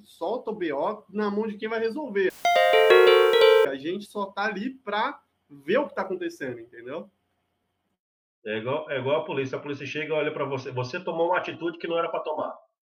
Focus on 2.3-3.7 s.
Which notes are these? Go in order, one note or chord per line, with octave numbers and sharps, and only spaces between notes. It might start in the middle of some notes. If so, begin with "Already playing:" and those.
F5
C5 D#5
A4 C5
F#4 A#4
A4 C5
A#4
A4 C5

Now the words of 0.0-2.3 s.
Solta o BO na mão de quem vai resolver.